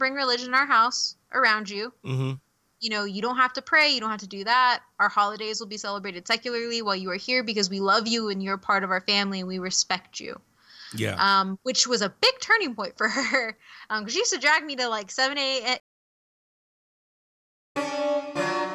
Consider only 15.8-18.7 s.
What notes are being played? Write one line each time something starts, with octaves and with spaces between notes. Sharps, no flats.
C#4 D4
F#3 D4 F4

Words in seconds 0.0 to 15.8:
bring religion in our house around you. Mm-hmm. You know, you don't have to pray. You don't have to do that. Our holidays will be celebrated secularly while you are here because we love you and you're part of our family and we respect you. Yeah. Um, which was a big turning point for her because she used to drag me to like 7 a